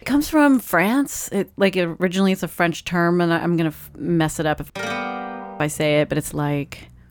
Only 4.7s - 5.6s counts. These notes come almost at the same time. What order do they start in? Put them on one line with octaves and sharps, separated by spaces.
G3 A#4 A#3 G4 B3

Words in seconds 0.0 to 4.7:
it comes from France. It like originally it's a French term, and I'm gonna f- mess it up if